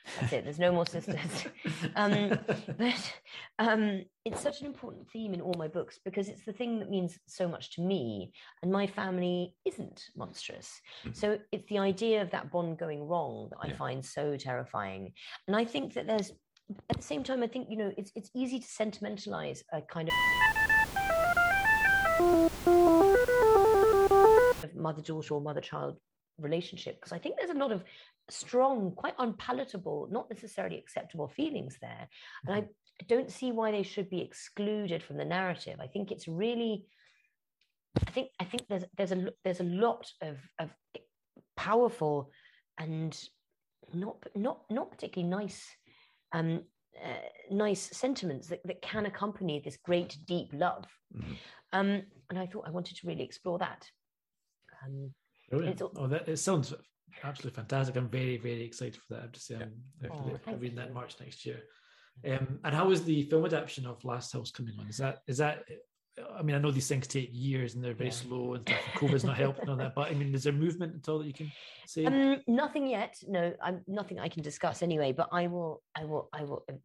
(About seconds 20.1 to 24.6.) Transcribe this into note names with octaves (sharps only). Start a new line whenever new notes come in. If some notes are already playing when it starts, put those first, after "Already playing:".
Already playing: B5
A5
A5
A5
G5
E5
F5
F5
G5
A5
G5
E5
F4
E4
F4
E4
G4
B4
B4
A4
G4
A4
G4
A4
G4
G4
A4
B4